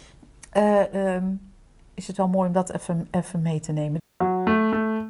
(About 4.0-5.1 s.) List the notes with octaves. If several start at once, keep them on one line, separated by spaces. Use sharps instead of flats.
F#3
A3
A3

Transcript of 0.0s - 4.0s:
Eh, ehm, is het wel mooi om dat even, even mee te nemen.